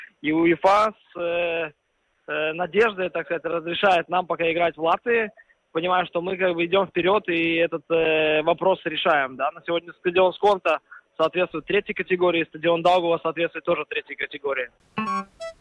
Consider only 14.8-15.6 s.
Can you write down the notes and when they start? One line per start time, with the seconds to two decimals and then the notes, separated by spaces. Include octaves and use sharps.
14.98 A3
15.06 G3 C#6
15.40 E5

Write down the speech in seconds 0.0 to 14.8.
И УЕФА с э, э, надеждой, так сказать, разрешает нам пока играть в Латвии, понимая, что мы как бы идем вперед и этот э, вопрос решаем. Да? На сегодня стадион Сконта соответствует третьей категории, стадион Даугова соответствует тоже третьей категории.